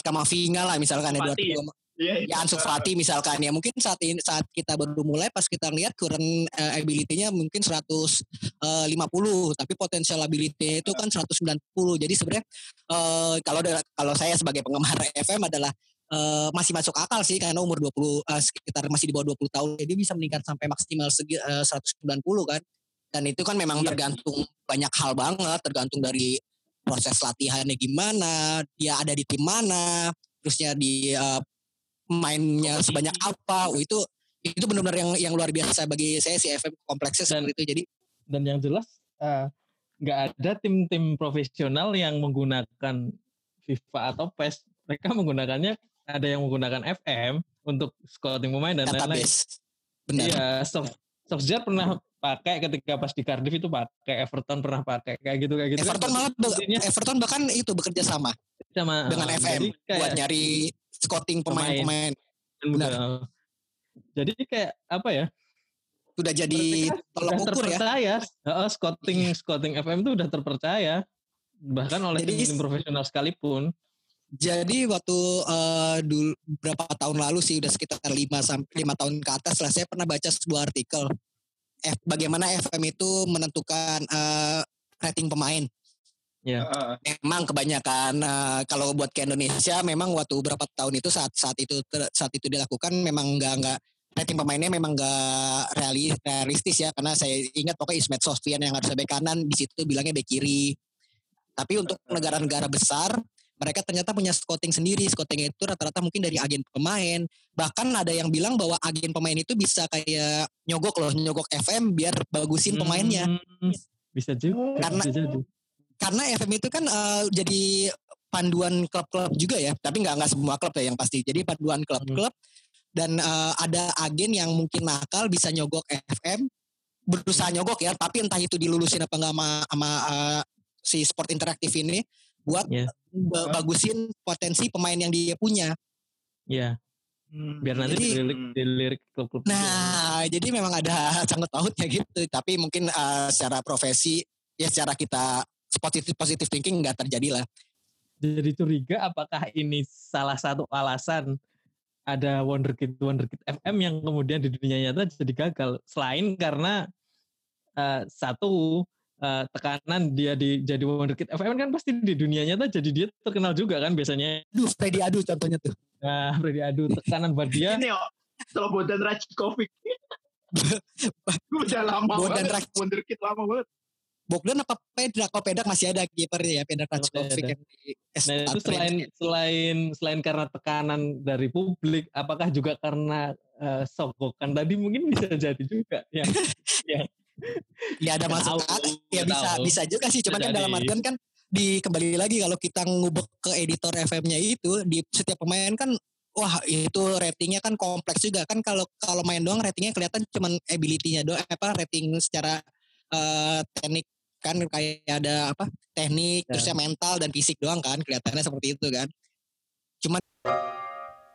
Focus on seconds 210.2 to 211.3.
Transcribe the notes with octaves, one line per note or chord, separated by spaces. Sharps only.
C#5 D#5 F5 G5 D6 D#6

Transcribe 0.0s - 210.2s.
Kamavinga lah misalkan Edward Fati ya? Kama- Iya, ya Ansu Fati misalkan ya mungkin saat ini saat kita baru mulai pas kita lihat current eh, ability-nya mungkin 150 tapi potential ability itu kan 190 jadi sebenarnya kalau kalau saya sebagai penggemar FM adalah eh, masih masuk akal sih karena umur 20 eh, sekitar masih di bawah 20 tahun jadi bisa meningkat sampai maksimal segi, eh, 190 kan dan itu kan memang Iya. tergantung banyak hal banget tergantung dari proses latihannya gimana dia ada di tim mana terusnya di eh, mainnya sebanyak apa oh, itu itu benar-benar yang yang luar biasa bagi saya si FM kompleksnya Dan- seperti itu jadi Dan yang jelas nggak ada tim-tim profesional yang menggunakan FIFA atau PES. Mereka menggunakannya ada yang menggunakan FM untuk scouting pemain dan lain-lain. Benar. Iya, Solskjaer pernah pakai ketika pas di Cardiff itu pakai Everton pernah pakai kayak gitu kayak gitu. Everton malah be- Intinya Everton bahkan itu bekerja sama sama dengan eh, FM kayak buat nyari scouting pemain-pemain. benar. Jadi kayak apa ya? Udah jadi tolak ukur ya. terpercaya. Heeh, scouting scouting FM itu udah terpercaya bahkan oleh Jadi- tim profesional sekalipun. Jadi waktu eh, dulu berapa tahun lalu sih udah sekitar 5 sampai 5 tahun ke atas lah saya pernah baca sebuah artikel F, bagaimana FM itu menentukan eh, rating pemain. Ya. Heeh. Memang kebanyakan eh, kalau buat ke Indonesia memang waktu berapa tahun itu saat saat itu saat itu dilakukan memang nggak nggak rating pemainnya memang nggak reali, realistis ya karena saya ingat pokoknya Ismet Sofian yang harus bek kanan di situ bilangnya bek kiri. Tapi untuk negara-negara besar mereka ternyata punya scouting sendiri. Scouting itu rata-rata mungkin dari agen pemain. Bahkan ada yang bilang bahwa agen pemain itu bisa kayak nyogok loh, nyogok FM biar bagusin pemainnya. Hmm, bisa juga. Karena- bisa jadi. karena FM itu kan eh, jadi panduan klub-klub juga ya, tapi nggak nggak semua klub ya yang pasti. Jadi panduan klub-klub dan eh, ada agen yang mungkin nakal bisa nyogok FM, berusaha nyogok ya, tapi entah itu dilulusin apa nggak sama, sama eh, si sport interaktif ini buat Ya. Ba- bagusin potensi pemain yang dia punya. Ya, Hmm. biar nanti Jadi- dilirik dilirik klub-klub. Nah, jadi memang ada sangkut pautnya gitu, tapi mungkin eh, secara profesi ya secara kita positif positif thinking nggak terjadi lah. jadi curiga apakah ini salah satu alasan ada wonderkid wonderkid FM yang kemudian di dunia nyata jadi gagal selain karena eh, satu eh, tekanan dia di jadi wonderkid FM kan pasti di dunia nyata jadi dia terkenal juga kan biasanya Duh, Freddy Adu contohnya tuh. nah Freddy Adu tekanan buat dia Ini oh, Slobodan Rajkovic. Udah lama Bodan banget. Raj- Wonderkid lama banget. Bogdan apa Pedrak? Oh Pedrak masih ada kipernya ya, Pedrak Rajkovic ada. yang di Nah itu selain selain selain karena tekanan dari publik, apakah juga karena eh, sogokan tadi mungkin bisa jadi juga ya. ya ada masuk Tahu, akal. ya bisa tahu. bisa juga sih cuman Bisa kan dalam artian kan di kembali lagi kalau kita ngubek ke editor FM-nya itu di setiap pemain kan wah itu ratingnya kan kompleks juga kan kalau kalau main doang ratingnya kelihatan cuman ability-nya doang apa rating secara eh, teknik kan kayak ada apa teknik Ya. terusnya mental dan fisik doang kan kelihatannya seperti itu kan cuman